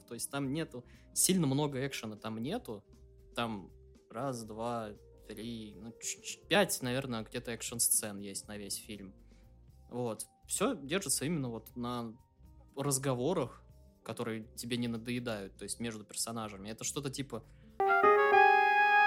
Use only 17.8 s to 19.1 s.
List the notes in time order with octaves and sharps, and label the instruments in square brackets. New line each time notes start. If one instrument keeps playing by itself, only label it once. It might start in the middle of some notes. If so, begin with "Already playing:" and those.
Already playing: [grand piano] G4
[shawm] F5
[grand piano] G#4 [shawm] D#5
[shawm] C#5
[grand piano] G4 [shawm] G#5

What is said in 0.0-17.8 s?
То есть там нету сильно много экшена, там нету. Там раз, два, три, ну, пять, наверное, где-то экшн-сцен есть на весь фильм. Вот. Все держится именно вот на разговорах, которые тебе не надоедают, то есть между персонажами. Это что-то типа